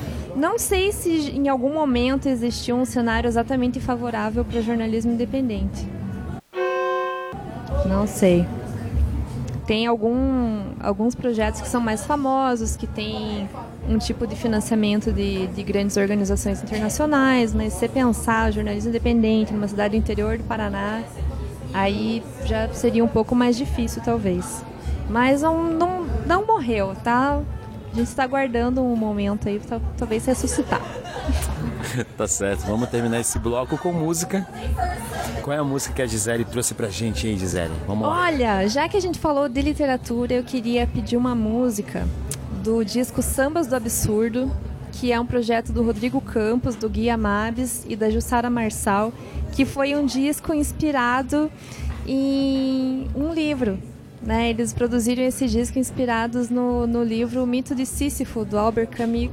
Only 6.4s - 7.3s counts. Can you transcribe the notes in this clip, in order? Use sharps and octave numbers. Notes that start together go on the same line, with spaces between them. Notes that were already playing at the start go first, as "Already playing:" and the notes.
F#4 C5